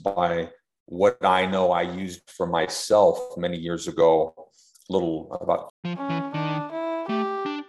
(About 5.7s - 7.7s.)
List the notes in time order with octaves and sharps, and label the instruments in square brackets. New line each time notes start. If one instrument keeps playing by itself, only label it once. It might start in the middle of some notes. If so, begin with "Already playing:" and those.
[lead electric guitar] F3
[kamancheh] C#4
[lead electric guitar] E3
[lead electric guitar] D#3 [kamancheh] D4
[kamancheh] E4
[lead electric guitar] A3 [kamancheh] G4
[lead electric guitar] D4